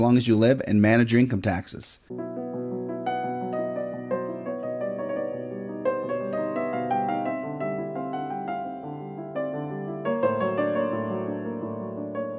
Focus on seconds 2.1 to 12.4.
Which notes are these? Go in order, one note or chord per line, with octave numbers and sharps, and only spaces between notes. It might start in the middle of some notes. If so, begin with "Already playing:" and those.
Already playing: B2 F#3 B3
E4
B3
B2
F#3
E4
B3 F#5
B2
F#3
D#5
E4
B3 D5
B2
F#3 C5
E4
B3 C#5
B2 D#5
G3 D5
D#4 C#5
C#5
B3 D5
B2
G3
D#4
B3 C5
B2
C#5
G3
D#5
D#4
B3 E5
B2 F5
G3 G5
D#4 F5
C4 E5
D3
G3 E5
E4
C4 F5
D3 F#5
G3 G5
E4 F5
C4
D3
G3
E4
C4 D5
D3
G3
E4
A#3 C#5
A2 C5
F#3 C#5
D4 D5
A#3 C#5
A2
F#3
D4
A#3
A2
F#3
D4
A#3 C#5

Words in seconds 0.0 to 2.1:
long as you live, and manage your income taxes.